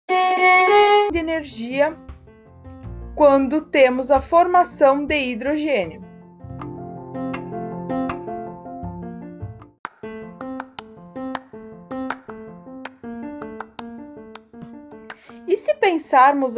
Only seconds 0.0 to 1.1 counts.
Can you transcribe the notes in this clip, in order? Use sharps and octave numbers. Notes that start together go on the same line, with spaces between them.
F#4
F#4
G#4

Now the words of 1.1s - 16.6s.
de energia quando temos a formação de hidrogênio. E se pensarmos